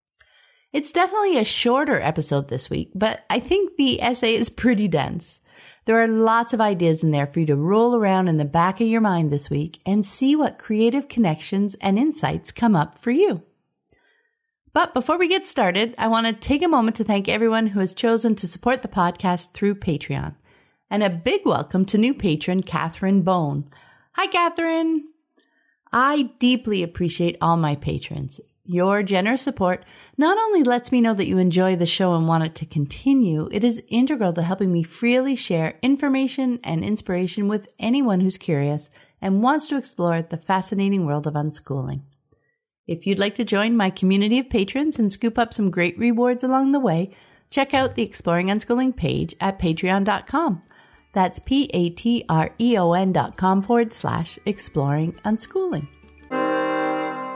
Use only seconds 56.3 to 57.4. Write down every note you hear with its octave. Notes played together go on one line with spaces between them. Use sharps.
D#3 G3 C4